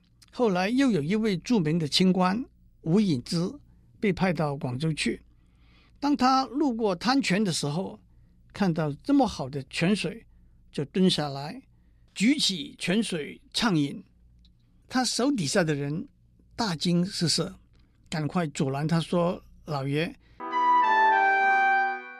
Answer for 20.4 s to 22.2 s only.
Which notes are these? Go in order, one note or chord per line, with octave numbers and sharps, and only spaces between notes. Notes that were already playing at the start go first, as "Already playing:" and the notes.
Already playing: B3 E4 G4
B5
A3 D#4 G4 A5
G5
B3 F#4